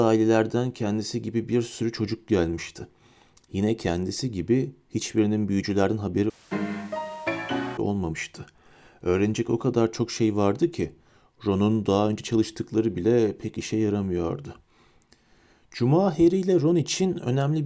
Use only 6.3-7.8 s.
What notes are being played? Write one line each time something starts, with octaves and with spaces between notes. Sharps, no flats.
G2 D#3 G#3
D#5 A#5
A1 E4 C#5 A6 D7
C#2 B2 C#4 F#4 F#6 F#7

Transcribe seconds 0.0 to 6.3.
ailelerden kendisi gibi bir sürü çocuk gelmişti. Yine kendisi gibi hiçbirinin büyücülerden haberi